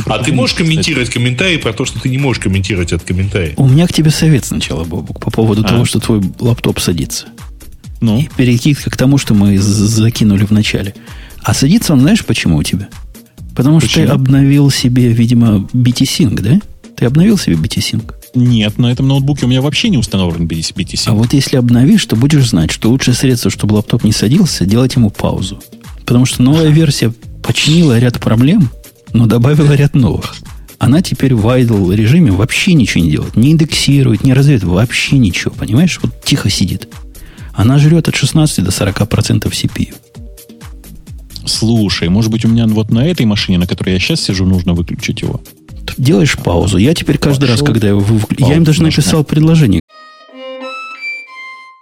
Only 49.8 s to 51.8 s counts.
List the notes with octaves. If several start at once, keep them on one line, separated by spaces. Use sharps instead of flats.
D#5
C4
E6
D7
C6